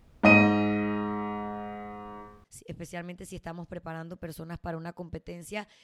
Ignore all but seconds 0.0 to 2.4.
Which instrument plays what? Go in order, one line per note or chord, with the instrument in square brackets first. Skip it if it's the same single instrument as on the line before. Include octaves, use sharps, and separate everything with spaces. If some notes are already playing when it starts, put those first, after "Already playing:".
[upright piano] G#2 D#5 D#7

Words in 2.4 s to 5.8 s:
especialmente si estamos preparando personas para una competencia,